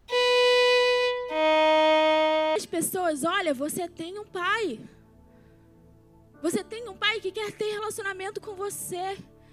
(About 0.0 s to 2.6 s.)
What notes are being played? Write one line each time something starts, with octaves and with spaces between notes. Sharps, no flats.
B4
D#4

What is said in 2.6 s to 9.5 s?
às pessoas: olha, você tem um Pai. Você tem um pai que quer ter relacionamento com você,